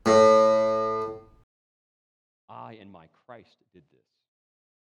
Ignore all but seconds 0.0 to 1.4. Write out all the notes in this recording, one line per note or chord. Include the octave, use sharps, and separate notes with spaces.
A2